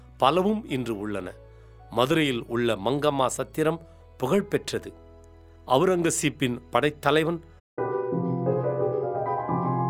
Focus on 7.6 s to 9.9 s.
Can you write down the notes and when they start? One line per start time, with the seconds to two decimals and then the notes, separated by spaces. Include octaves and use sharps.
7.78 B2 G4 B4
8.12 C3 F3
8.46 B2 G#4 C5
8.63 B4 D5
8.74 G#4
8.80 B2 G4
8.92 G#4
9.03 D5 F5
9.14 B2 D#5 G5
9.26 G5 B5
9.37 G#5 C6
9.48 C3 F3 B5 D6
9.65 G#5 C6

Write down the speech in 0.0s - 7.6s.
பலவும் இன்று உள்ளன. மதுரையில் உள்ள மங்கம்மா சத்திரம் புகழ்பெற்றது. அவுரங்கசீப்பின் படைத்தலைவன்